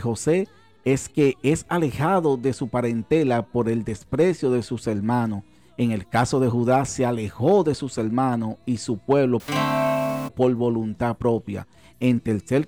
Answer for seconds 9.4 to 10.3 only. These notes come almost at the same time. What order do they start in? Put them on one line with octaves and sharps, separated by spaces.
D3 C4 A3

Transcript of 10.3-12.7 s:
por voluntad propia. En tercer